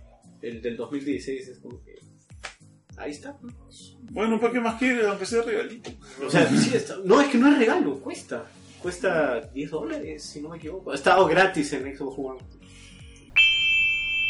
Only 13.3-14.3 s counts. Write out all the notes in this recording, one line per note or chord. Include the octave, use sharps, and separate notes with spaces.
D7 E7 G7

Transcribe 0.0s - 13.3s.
el del 2016, es como que. Ahí está. ¿no? Bueno, ¿para qué más quieres? Aunque sea regalito. O sea, sí está- no, es que no es regalo, cuesta. Cuesta 10 dólares, si no me equivoco. Ha estado gratis en Xbox One.